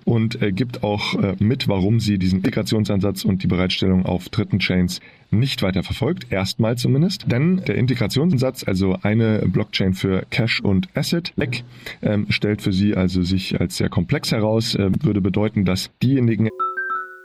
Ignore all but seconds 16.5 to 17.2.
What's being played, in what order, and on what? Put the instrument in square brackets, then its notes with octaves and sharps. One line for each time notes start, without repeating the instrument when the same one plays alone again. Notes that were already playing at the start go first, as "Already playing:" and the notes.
Already playing: [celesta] F#4 C5
E6
G6
E6
F#6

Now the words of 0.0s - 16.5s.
und äh, gibt auch äh, mit, warum sie diesen Integrationsansatz und die Bereitstellung auf dritten Chains nicht weiter verfolgt, erstmal zumindest. Denn der Integrationsansatz, also eine Blockchain für Cash und Asset, LEC, ähm, stellt für sie also sich als sehr komplex heraus, äh, würde bedeuten, dass diejenigen